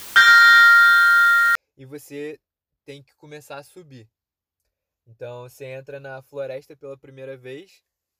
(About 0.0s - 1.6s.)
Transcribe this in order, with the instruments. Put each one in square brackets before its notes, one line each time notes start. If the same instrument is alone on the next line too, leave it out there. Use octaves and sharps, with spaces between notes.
[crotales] F6 G6 A#6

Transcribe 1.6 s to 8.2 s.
e você tem que começar a subir. Então você entra na floresta pela primeira vez